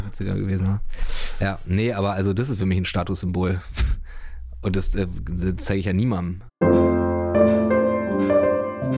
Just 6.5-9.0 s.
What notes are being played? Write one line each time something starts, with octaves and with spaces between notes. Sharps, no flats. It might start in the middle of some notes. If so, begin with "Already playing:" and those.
F2 F3 A3 C5
A2 A3 D5
C5
G2 G3
D5
C5
C3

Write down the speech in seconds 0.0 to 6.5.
witziger gewesen. ne? Ja, nee, aber also das ist für mich ein Statussymbol. Und das, äh, das zeige ich ja niemandem.